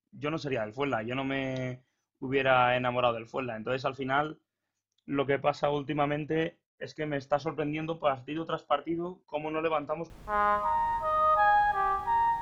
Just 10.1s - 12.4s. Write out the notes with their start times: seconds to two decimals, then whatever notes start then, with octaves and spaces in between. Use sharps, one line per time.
10.29 G#3
10.64 A#5
11.03 D#5
11.37 G#5
11.74 G4
12.07 A#5